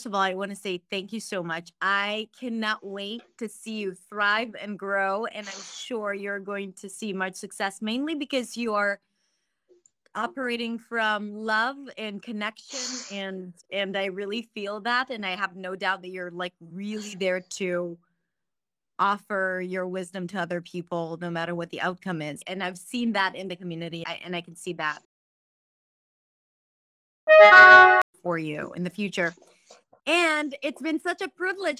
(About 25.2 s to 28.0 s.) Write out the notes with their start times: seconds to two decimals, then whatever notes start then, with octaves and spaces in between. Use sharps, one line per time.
27.29 D#5
27.40 G#4
27.52 F#4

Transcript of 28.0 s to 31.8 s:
for you in the future and it's been such a privilege